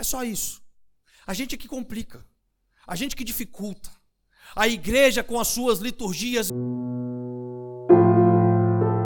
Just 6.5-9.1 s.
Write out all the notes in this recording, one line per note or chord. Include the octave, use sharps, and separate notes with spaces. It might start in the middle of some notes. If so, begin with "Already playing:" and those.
Already playing: B2
A2 F3 F4
A4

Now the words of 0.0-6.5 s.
só isso. A gente que complica, a gente que dificulta. A igreja, com as suas liturgias